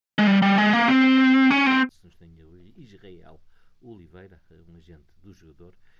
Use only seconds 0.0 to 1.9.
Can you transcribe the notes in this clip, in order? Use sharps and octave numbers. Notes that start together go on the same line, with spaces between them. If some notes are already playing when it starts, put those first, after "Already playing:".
G#3
G3
G3
G#3
A#3
C4
C#4
C4